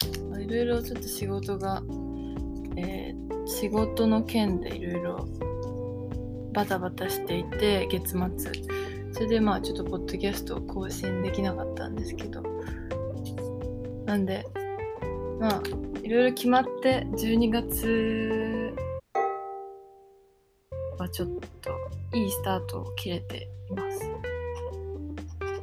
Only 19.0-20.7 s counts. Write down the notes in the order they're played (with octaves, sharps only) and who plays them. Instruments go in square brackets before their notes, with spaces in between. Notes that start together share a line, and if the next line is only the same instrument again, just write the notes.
[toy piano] G4 A#4 D#5 F5 G5